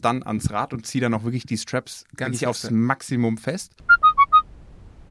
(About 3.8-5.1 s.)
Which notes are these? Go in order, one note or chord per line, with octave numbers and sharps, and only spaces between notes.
F6
D#6
C#6
D#6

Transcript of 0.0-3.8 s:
dann ans Rad und zieh dann auch wirklich die Straps Ganz wirklich aufs. Maximum fest.